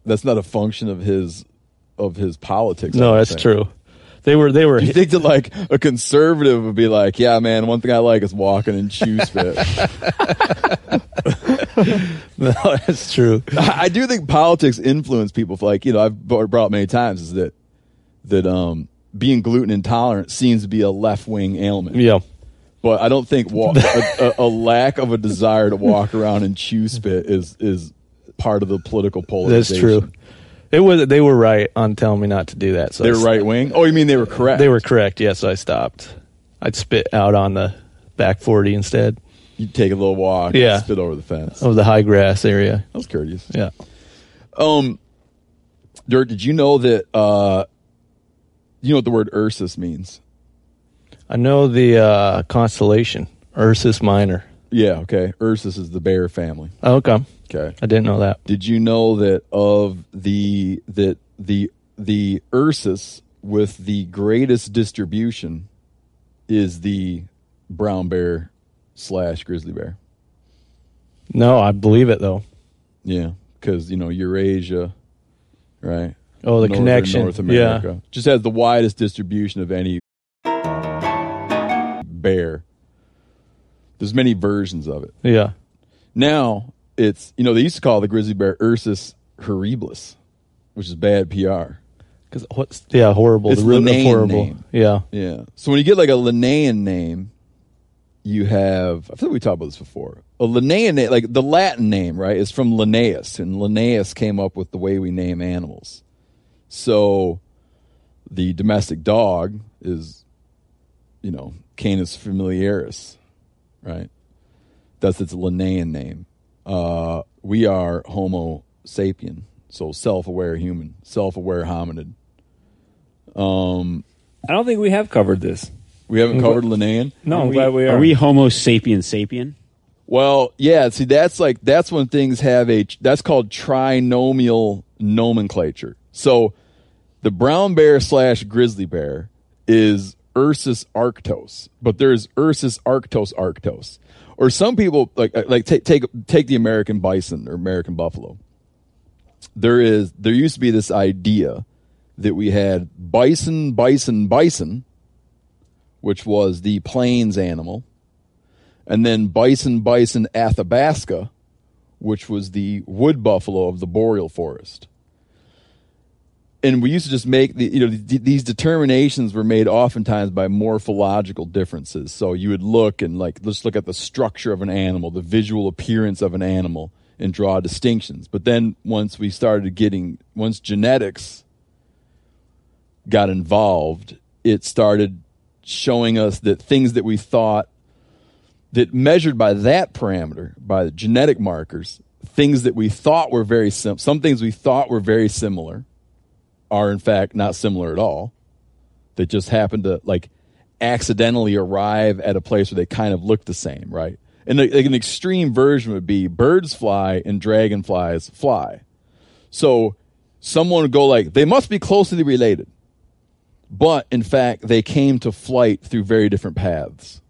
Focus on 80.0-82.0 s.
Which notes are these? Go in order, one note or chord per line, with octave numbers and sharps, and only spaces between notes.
E4 A#4
D#2
D#2
G2 E4 C#5 A5
A3 D#4 F#4 D#5 G#5
A#3 F#5